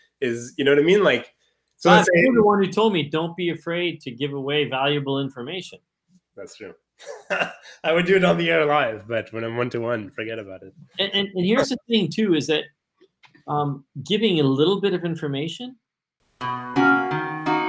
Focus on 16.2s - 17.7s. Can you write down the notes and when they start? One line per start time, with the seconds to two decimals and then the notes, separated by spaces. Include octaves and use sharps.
16.41 B2
16.76 A#3 C#4 F#4
17.11 D#3
17.46 A#3 D#4 F#4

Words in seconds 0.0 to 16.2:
Is you know what I mean? Like, so let's you're the one who told me don't be afraid to give away valuable information. that's true. I would do it on the air live, but when I'm one to one, forget about it. And, and, and here's the thing too is that um, giving a little bit of information